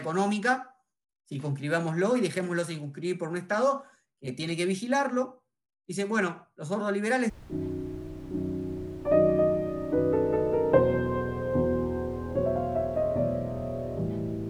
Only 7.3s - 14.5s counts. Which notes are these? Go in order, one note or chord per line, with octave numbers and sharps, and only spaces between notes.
F#2 D#3 F#3
F#2 D#3 F#3
D5
F#2 D#3 F#3 D#5
D#5
F#2 D#3 F#3 B4
A4
A4
A#4
E2 B2 F#3 C5
E2 B2 F#3
E2 B2 F#3 C#5
E5
F5
E5
D#5
E2 B2 F#3 D5
A2 E3 G3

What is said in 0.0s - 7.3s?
económica, circunscribámoslo y dejémoslo circunscribir por un Estado que tiene que vigilarlo. Dicen, bueno, los liberales